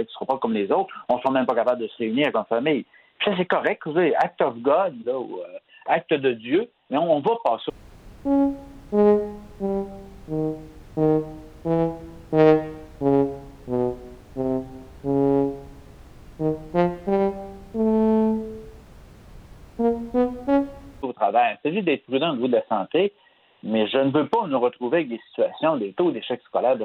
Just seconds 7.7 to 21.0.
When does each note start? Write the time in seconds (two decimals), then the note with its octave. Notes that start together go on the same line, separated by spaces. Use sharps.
8.25 C#4
8.93 G#3
9.61 G3
10.29 D#3
10.97 D#3
11.65 E3
12.32 D#3
13.01 C#3
13.68 B2
14.36 C3
15.04 C#3
16.40 D#3
16.74 F3
17.07 G3
17.75 A3
19.79 A#3
20.14 B3
20.47 C#4